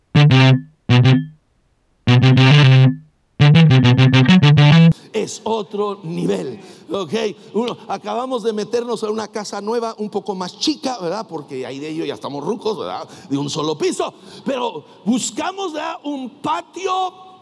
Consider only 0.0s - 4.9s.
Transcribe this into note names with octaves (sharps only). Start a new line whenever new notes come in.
D3
C3
B2
C3
B2
C3
C3
D3
C3
D3
E3
C3
B2
C3
C3
F#3
D3
D3
E3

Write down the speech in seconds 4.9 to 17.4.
es otro nivel. Ok, acabamos de meternos en una casa nueva, un poco más chica, ¿verdad? Porque ahí de ello ya estamos rucos, ¿verdad? De un solo piso. Pero buscamos un patio